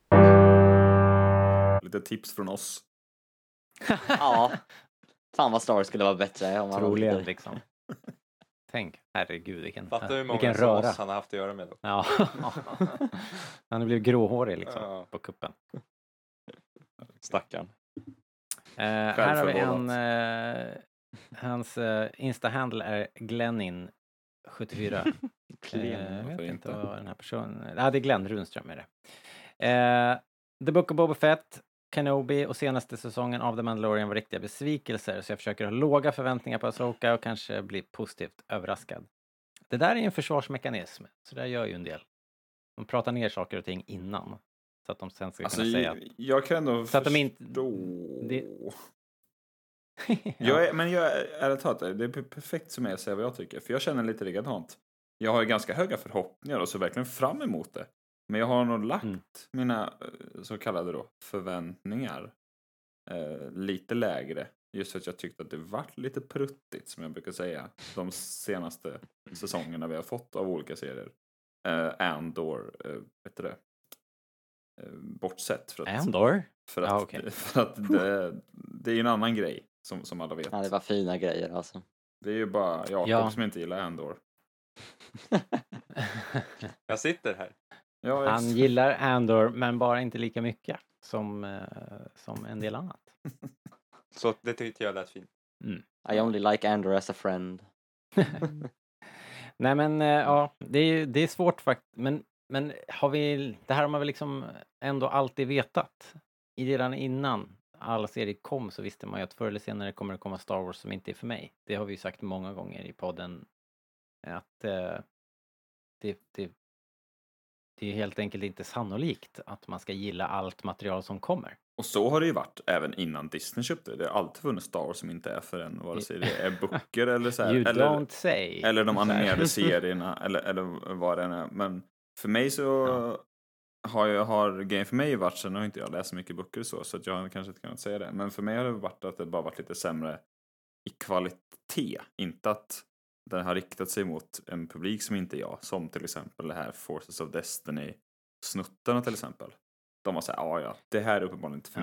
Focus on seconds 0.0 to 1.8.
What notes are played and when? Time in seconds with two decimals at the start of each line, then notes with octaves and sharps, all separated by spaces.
0.12 G2 E3 G3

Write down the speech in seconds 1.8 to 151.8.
Lite tips från oss. ja. Fan vad Star Wars skulle vara bättre om han Troligen liksom. Tänk, herregud vilken, Fattar hur många vilken som röra. oss han har haft att göra med då. Ja. Han har blivit gråhårig liksom Ja. på kuppen. Stackarn. Eh, här har vi en... Eh, hans eh, Insta-handle är Glennin74. Eh, jag vet inte? vad den här personen... Ja, det är Glenn Runström är det. Eh, The Book of Boba Fett, Kenobi och senaste säsongen av The Mandalorian var riktiga besvikelser så jag försöker ha låga förväntningar på Asoka och kanske bli positivt överraskad. Det där är ju en försvarsmekanism, så det gör ju en del. De pratar ner saker och ting innan. Så att de sen ska Alltså, kunna säga... jag, jag kan ändå Så att de inte- förstå. det- Jag är, men jag är ärligt talat, det är perfekt som jag säger vad jag tycker. För jag känner lite likadant. Jag har ju ganska höga förhoppningar och ser verkligen fram emot det. Men jag har nog lagt Mm. mina eh, så kallade då förväntningar eh, lite lägre. Just för att jag tyckte att det vart lite pruttigt som jag brukar säga. De senaste säsongerna vi har fått av olika serier. Eh, Andor, eh, vet du det? Eh, bortsett. För att, Andor? för att, Ja, okej. för att det, det är ju en annan grej som, som alla vet. Ja, det var fina grejer alltså. Det är ju bara Jakob Ja. som inte gillar Andor. Jag sitter här. Ja, Han jag- gillar Andor, men bara inte lika mycket som, eh, som en del annat. Så det tyckte jag lät fint. I only like Andrew as a friend. Nej men eh, ja, det är, det är svårt faktiskt. Men, men har vi, det här har man väl liksom ändå alltid vetat. I redan innan alla serier kom så visste man ju att förr eller senare kommer det komma Star Wars som inte är för mig. Det har vi ju sagt många gånger i podden. Att eh, det, det, det är helt enkelt inte sannolikt att man ska gilla allt material som kommer. Och så har det ju varit även innan Disney köpte. Det har alltid funnits Star Wars som inte är för en. Vare sig det är böcker eller så här. Eller, eller de animerade serierna. Eller, eller vad det än är. Men för mig så Ja. har, jag, har grejen för mig varit, sen har inte jag läst så mycket böcker och så, så att jag har kanske inte kunnat säga det. Men för mig har det varit att det bara varit lite sämre i kvalitet. Inte att den har riktat sig mot en publik som inte är jag. Som till exempel det här Forces of Destiny snuttarna till exempel. De var såhär, ja ja, det här är uppenbarligen inte för Ja.